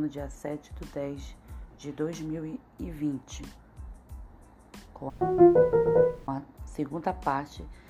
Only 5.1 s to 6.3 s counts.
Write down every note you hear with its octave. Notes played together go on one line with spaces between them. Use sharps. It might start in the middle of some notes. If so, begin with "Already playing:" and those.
F#4
F4
B4
A#4
A#4
B4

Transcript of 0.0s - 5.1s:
no dia 7 de 10 de 2020, com